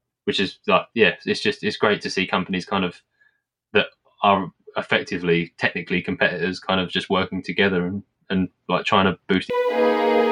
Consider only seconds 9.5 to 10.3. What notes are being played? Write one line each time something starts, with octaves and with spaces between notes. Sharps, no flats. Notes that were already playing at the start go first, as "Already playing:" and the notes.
Already playing: B4
A#3 D#4 G#4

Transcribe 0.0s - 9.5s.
which is like yeah, it's just it's great to see companies kind of that are effectively technically competitors kind of just working together and and like trying to boost